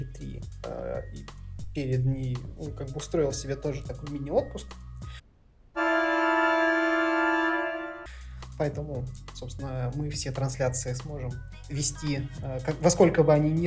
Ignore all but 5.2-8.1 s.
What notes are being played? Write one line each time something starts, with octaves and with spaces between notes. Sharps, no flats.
E4 F4 D5 A5 F6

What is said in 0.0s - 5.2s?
E3 э, и перед ней ну, как бы устроил себе тоже такой мини-отпуск.